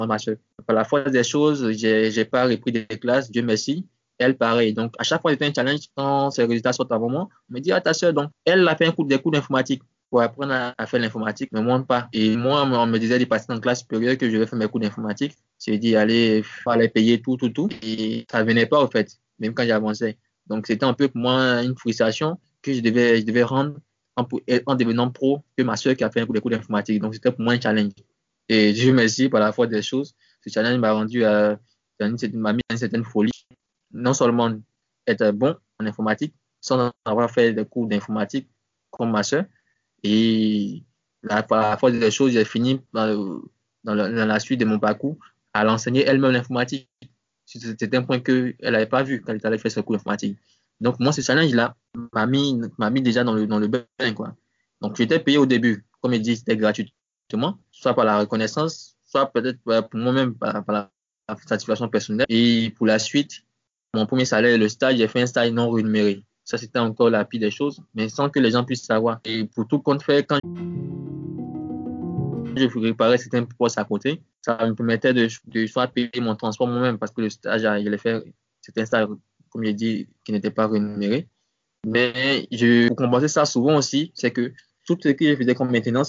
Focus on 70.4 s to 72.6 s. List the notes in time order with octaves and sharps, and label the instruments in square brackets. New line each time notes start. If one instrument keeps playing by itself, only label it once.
[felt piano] F3
F3
C#3
F3
D#4
F3
B3
D#4
B3
B3
F3
C#3
A#3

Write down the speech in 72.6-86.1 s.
je réparais certains postes à côté, ça me permettait de, de soit payer mon transport moi-même parce que le stage, je l'ai fait, c'était un stage, comme je dit, qui n'était pas rémunéré. Mais je, pour compenser ça souvent aussi, c'est que tout ce que je faisais comme maintenance,